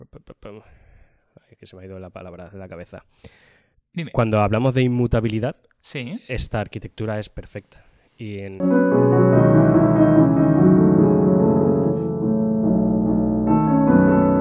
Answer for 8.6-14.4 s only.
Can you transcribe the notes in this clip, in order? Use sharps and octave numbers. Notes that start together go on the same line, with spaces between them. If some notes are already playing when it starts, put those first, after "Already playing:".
Already playing: F#3 C#4 C#5
B3 B4
B2 G#3 G#4
F#3 F#4
C#2 D#3 D#4
E3 E4
C#2 E3 E4
D#3 D#4
C#3 E3 E4
D#3 D#4
F#2 F#3 F#4
A3 A4
E3 G#3 G#4
F#3 F#4
F#1 A3 A4
G#4
A3 A4
E3
A2
B1
B1
D#3 A3 A4
C#4 C#5
F#2 B3 B4
A3 A4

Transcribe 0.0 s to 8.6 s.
que se me ha ido la palabra de la cabeza. Cuando hablamos de inmutabilidad, esta arquitectura es perfecta. Y